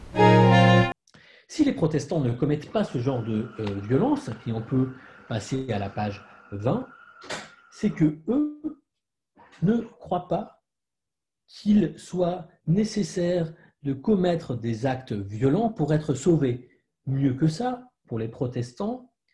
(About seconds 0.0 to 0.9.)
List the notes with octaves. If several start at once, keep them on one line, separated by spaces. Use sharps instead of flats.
A#2 F#3 D#4 G#4 A#4
C4 F4